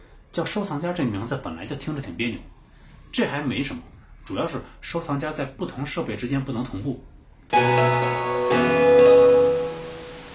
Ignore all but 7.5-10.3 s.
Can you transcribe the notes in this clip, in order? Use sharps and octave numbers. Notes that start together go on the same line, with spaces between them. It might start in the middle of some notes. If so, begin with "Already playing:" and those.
B2 F#3 B3 G#5
E5
C#5
F#2 C#3 E3 B3
C#5
D#5